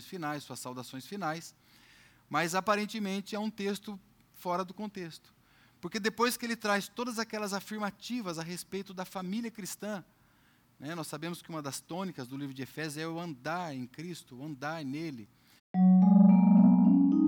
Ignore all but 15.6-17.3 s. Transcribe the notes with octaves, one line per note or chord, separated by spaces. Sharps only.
F#3
G#3
A#3
B3
C#4
D#4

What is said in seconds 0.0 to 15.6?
finais, suas saudações finais, mas aparentemente é um texto fora do contexto. Porque depois que ele traz todas aquelas afirmativas a respeito da família cristã, né, nós sabemos que uma das tônicas do livro de Efésios é o andar em Cristo, o andar nele